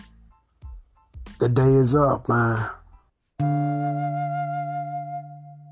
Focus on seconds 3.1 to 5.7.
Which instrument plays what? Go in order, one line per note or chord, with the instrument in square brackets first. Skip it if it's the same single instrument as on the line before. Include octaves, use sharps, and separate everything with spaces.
[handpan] D3 [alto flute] F5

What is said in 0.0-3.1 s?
the day is up, man.